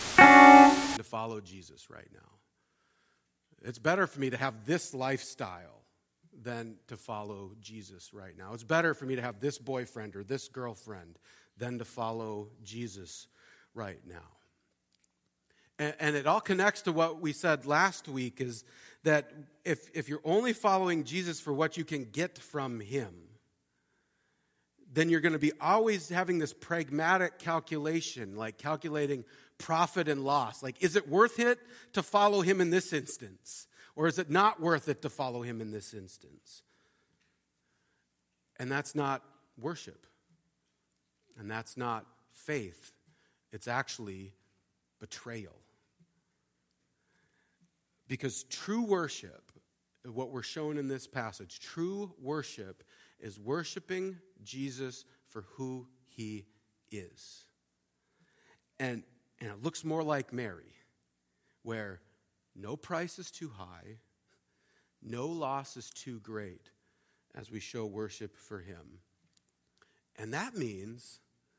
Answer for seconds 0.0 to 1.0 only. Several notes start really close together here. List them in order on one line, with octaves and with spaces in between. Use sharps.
F#4 C#4 D4